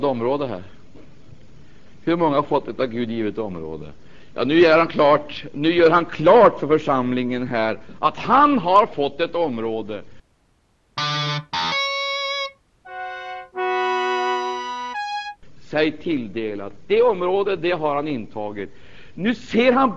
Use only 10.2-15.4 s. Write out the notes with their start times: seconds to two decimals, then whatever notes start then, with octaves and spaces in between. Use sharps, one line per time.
10.98 D3
11.53 E2
11.72 C#5
12.86 F#4 C5 F#5
13.55 B3 F#4 B5
14.95 G#5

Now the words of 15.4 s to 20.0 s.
sig tilldelat. Det området det har han intagit. Nu ser han